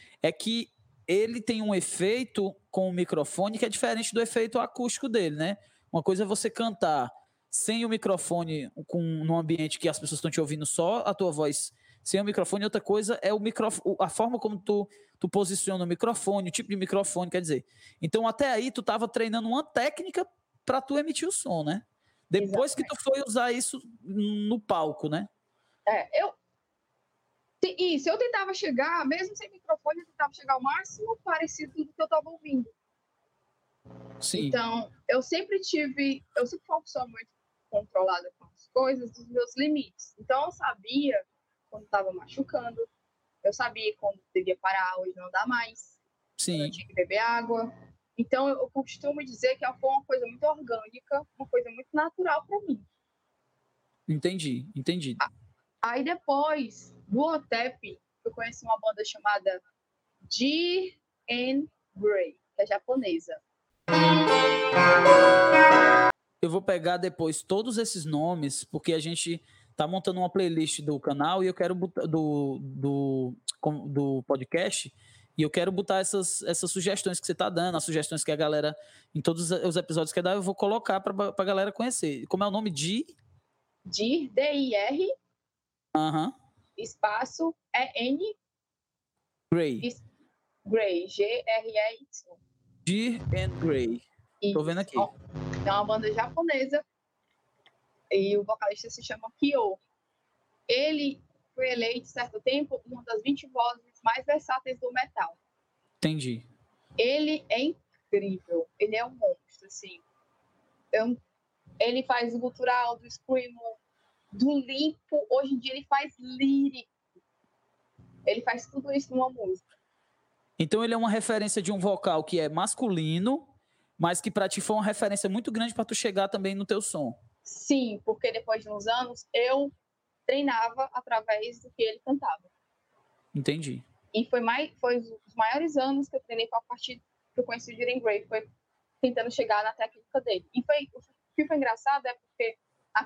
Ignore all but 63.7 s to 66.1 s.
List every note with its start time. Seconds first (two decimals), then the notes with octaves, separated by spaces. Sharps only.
63.88 E3 D#4
64.27 C4 A4
64.72 C3 F3
65.05 B2 E4 C#5
65.52 D#4
65.71 B2 E5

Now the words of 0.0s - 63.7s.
é que ele tem um efeito com o microfone que é diferente do efeito acústico dele, né? Uma coisa é você cantar sem o microfone, com num ambiente que as pessoas estão te ouvindo só a tua voz sem o microfone, outra coisa é o microfone, a forma como tu, tu posiciona o microfone, o tipo de microfone, quer dizer. Então, até aí, tu estava treinando uma técnica para tu emitir o som, né? Depois Exatamente. que tu foi usar isso no palco, né? É, eu. Isso, eu tentava chegar, mesmo sem microfone, eu tentava chegar ao máximo parecido do que eu estava ouvindo. Sim. Então, eu sempre tive. Eu sempre fui uma pessoa muito controlada com as coisas, dos meus limites. Então, eu sabia quando estava machucando, eu sabia quando devia parar, hoje não dá mais. Sim. Eu tinha que beber água. Então, eu costumo dizer que foi uma coisa muito orgânica, uma coisa muito natural para mim. Entendi, entendi. Aí depois, do OTEP, eu conheci uma banda chamada G N Grey, que é japonesa.